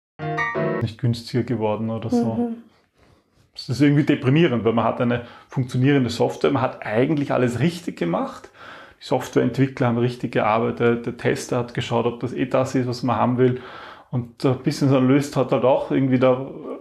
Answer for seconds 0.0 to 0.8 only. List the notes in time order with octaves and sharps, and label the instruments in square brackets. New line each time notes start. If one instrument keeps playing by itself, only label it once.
[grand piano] D#3 F4
A#5 D6 A#6 B6 C#7
D#3 F3 F#3 A3 E4 B4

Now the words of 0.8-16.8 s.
nicht günstiger geworden oder so. Mhm. Es ist irgendwie deprimierend, weil man hat eine funktionierende Software, man hat eigentlich alles richtig gemacht. Die Softwareentwickler haben richtig gearbeitet, der Tester hat geschaut, ob das eh das ist, was man haben will. Und der Business Analyst hat halt auch irgendwie da